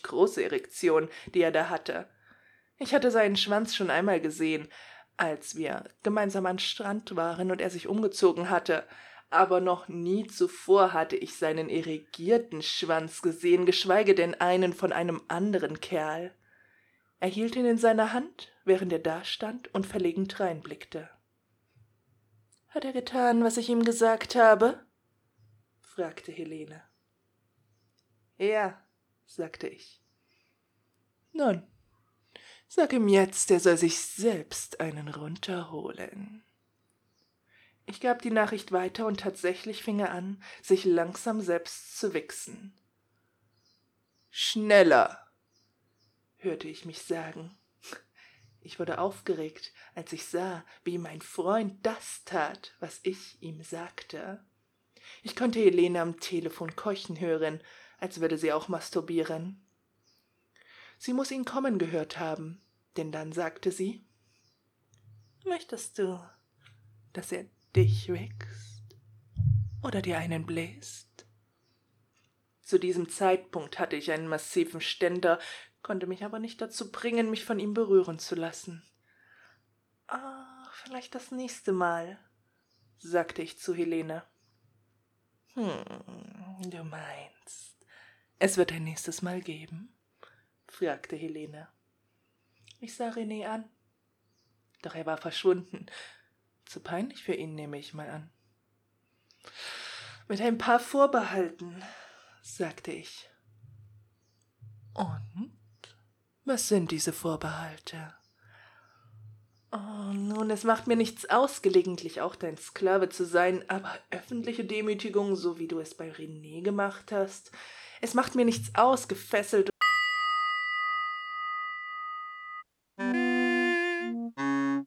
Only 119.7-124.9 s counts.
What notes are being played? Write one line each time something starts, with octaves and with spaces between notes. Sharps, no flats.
D#6 B6
G3 B3
F4
A#3
C#3 C#4